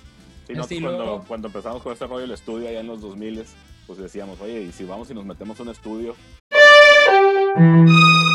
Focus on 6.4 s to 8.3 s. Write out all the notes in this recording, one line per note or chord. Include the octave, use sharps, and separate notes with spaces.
D5
G4
E3
D#6